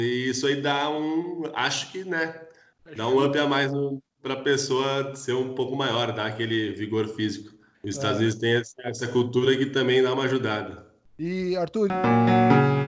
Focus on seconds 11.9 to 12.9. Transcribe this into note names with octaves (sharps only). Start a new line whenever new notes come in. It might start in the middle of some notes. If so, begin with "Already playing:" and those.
Already playing: F#3
A#2
F#3
C#3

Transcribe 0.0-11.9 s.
e isso aí dá um, acho que, né, dá um up a mais para a pessoa ser um pouco maior, dá aquele vigor físico. Os Estados é. Unidos tem essa cultura que também dá uma ajudada. E, Arthur,